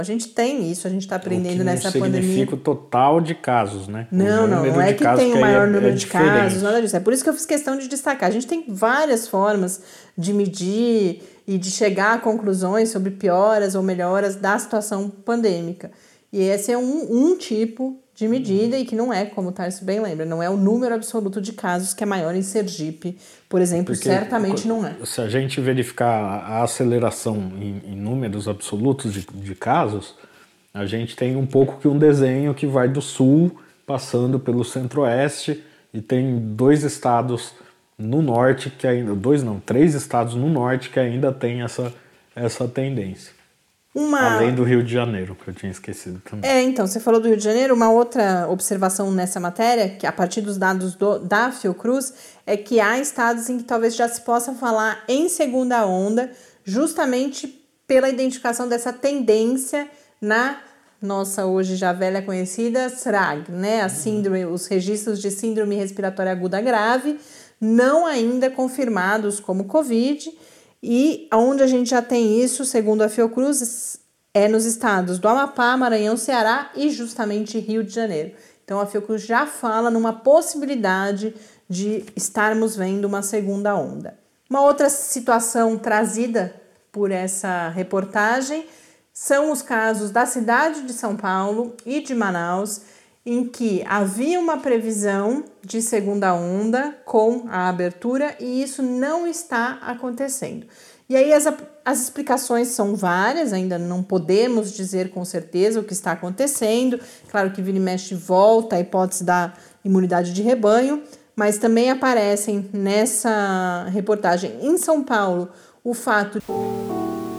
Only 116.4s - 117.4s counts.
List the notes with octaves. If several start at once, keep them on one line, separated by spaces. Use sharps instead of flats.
A#2 G3 G4 A4
E4 F#4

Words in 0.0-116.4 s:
A gente tem isso, a gente está aprendendo nessa pandemia. Não significa o total de casos, né? Não, não, não é que tem o maior é, número é de casos, nada disso. É por isso que eu fiz questão de destacar. A gente tem várias formas de medir e de chegar a conclusões sobre pioras ou melhoras da situação pandêmica. E esse é um, um tipo de medida e que não é, como o Tarso bem lembra, não é o número absoluto de casos que é maior em Sergipe, por exemplo, Porque, certamente não é. Se a gente verificar a aceleração em, em números absolutos de, de casos, a gente tem um pouco que um desenho que vai do sul, passando pelo centro-oeste, e tem dois estados no norte que ainda dois não três estados no norte que ainda tem essa essa tendência uma... além do Rio de Janeiro que eu tinha esquecido também. É então você falou do Rio de Janeiro. Uma outra observação nessa matéria que a partir dos dados do, da Fiocruz é que há estados em que talvez já se possa falar em segunda onda justamente pela identificação dessa tendência na nossa hoje já velha conhecida SRAG, né? A síndrome, os registros de síndrome respiratória aguda grave, não ainda confirmados como Covid, e onde a gente já tem isso, segundo a Fiocruz, é nos estados do Amapá, Maranhão, Ceará e justamente Rio de Janeiro. Então a Fiocruz já fala numa possibilidade de estarmos vendo uma segunda onda. Uma outra situação trazida por essa reportagem são os casos da cidade de São Paulo e de Manaus, em que havia uma previsão de segunda onda com a abertura e isso não está acontecendo. E aí as, as explicações são várias, ainda não podemos dizer com certeza o que está acontecendo. Claro que vira e mexe volta a hipótese da imunidade de rebanho, mas também aparecem nessa reportagem em São Paulo o fato